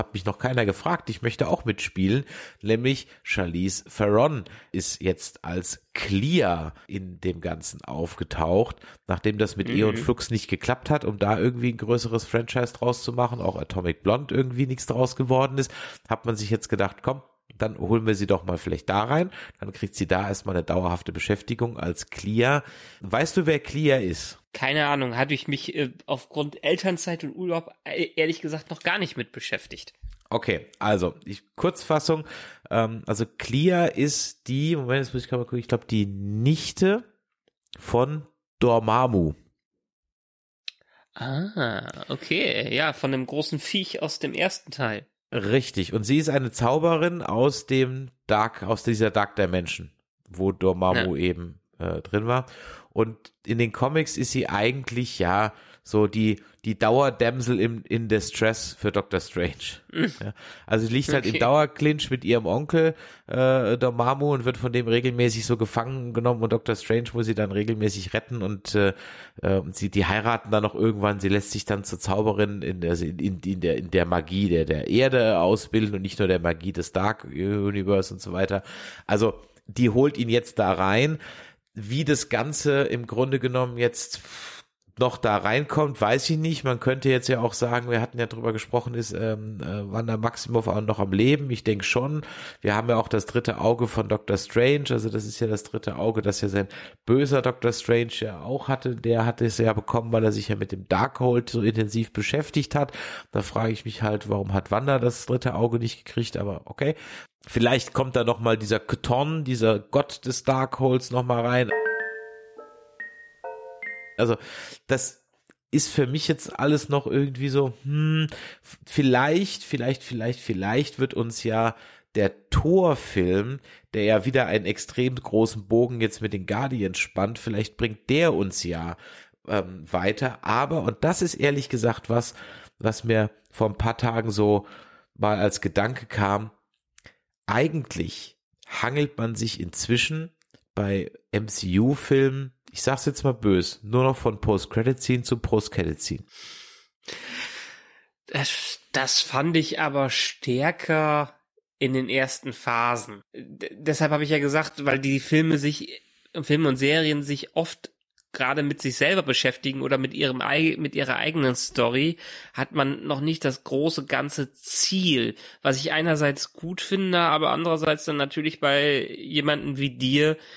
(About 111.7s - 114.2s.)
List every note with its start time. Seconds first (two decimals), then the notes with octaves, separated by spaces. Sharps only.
111.71 A4 D5 F5 A#5 A#6
111.86 G6
112.00 A6
112.57 D#4 A#4 D5
113.00 A#6
113.44 A4 C5 F5 A#5
113.82 C7
113.86 A#6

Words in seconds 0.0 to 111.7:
hat mich noch keiner gefragt? Ich möchte auch mitspielen. Nämlich Charlize Theron ist jetzt als Clear in dem Ganzen aufgetaucht, nachdem das mit mhm. Eon Flux nicht geklappt hat, um da irgendwie ein größeres Franchise draus zu machen, auch Atomic Blonde irgendwie nichts draus geworden ist, hat man sich jetzt gedacht, komm, dann holen wir sie doch mal vielleicht da rein. Dann kriegt sie da erstmal eine dauerhafte Beschäftigung als Clear. Weißt du, wer Clear ist? Keine Ahnung, hatte ich mich äh, aufgrund Elternzeit und Urlaub äh, ehrlich gesagt noch gar nicht mit beschäftigt. Okay, also ich, Kurzfassung, ähm, also Clear ist die, Moment, jetzt muss ich mal gucken, ich glaube die Nichte von Dormammu. Ah, okay, ja, von dem großen Viech aus dem ersten Teil. Richtig. Und sie ist eine Zauberin aus dem Dark, aus dieser Dark Dimension, wo Dormammu ja. eben äh, drin war. Und in den Comics ist sie eigentlich ja so die die Dauerdämsel im in Distress für Doctor Strange. Ja, also sie liegt halt okay. im Dauerclinch mit ihrem Onkel äh, Dormammu und wird von dem regelmäßig so gefangen genommen und Doctor Strange muss sie dann regelmäßig retten und äh, äh, sie die heiraten dann noch irgendwann. Sie lässt sich dann zur Zauberin in der in, in der in der Magie der der Erde ausbilden und nicht nur der Magie des Dark Universe und so weiter. Also die holt ihn jetzt da rein. Wie das Ganze im Grunde genommen jetzt noch da reinkommt, weiß ich nicht. Man könnte jetzt ja auch sagen, wir hatten ja drüber gesprochen, ist ähm, äh, Wanda Maximoff auch noch am Leben? Ich denke schon. Wir haben ja auch das dritte Auge von Doctor Strange, also das ist ja das dritte Auge, das ja sein böser Doctor Strange ja auch hatte. Der hatte es ja bekommen, weil er sich ja mit dem Darkhold so intensiv beschäftigt hat. Da frage ich mich halt, warum hat Wanda das dritte Auge nicht gekriegt? Aber okay. Vielleicht kommt da noch mal dieser Keton, dieser Gott des Darkholds noch mal rein.